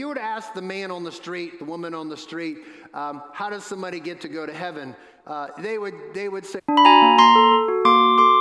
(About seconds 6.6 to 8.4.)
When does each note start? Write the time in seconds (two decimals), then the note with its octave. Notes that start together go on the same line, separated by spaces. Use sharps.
6.68 D4
6.77 B5
6.85 F#4 G#5 A#5
7.02 A#3
7.18 A#3 A#5 C6
7.35 A4
7.52 A4
7.68 F#4
7.85 A#3 C6 D6
8.01 F#4
8.18 A4 C6 D6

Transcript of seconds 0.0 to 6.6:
you were to ask the man on the street, the woman on the street, um, how does somebody get to go to heaven? Uh, they, would, they would say,